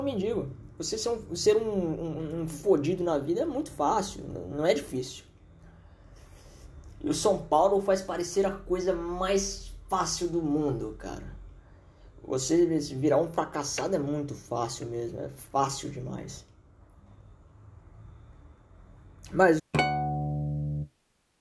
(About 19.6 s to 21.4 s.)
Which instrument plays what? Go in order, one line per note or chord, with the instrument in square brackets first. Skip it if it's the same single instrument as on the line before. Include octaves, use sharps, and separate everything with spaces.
[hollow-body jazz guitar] D2 F#5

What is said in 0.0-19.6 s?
um mendigo. Você ser um, ser um, um, um fodido na vida é muito fácil, não é difícil. E o São Paulo faz parecer a coisa mais fácil do mundo, cara. Você virar um fracassado é muito fácil mesmo, é fácil demais. Mas